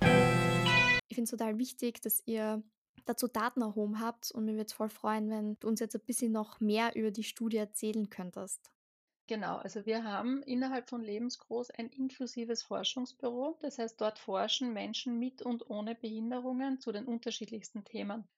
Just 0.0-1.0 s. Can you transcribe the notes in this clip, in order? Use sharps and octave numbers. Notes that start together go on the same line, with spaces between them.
B2 E3 F3 G3 B3 E5 G5 G#5
B4 B5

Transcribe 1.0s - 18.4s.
Ich finde es total wichtig, dass ihr dazu Daten erhoben habt und mir würde es voll freuen, wenn du uns jetzt ein bisschen noch mehr über die Studie erzählen könntest. Genau, also wir haben innerhalb von Lebensgroß ein inklusives Forschungsbüro. Das heißt, dort forschen Menschen mit und ohne Behinderungen zu den unterschiedlichsten Themen.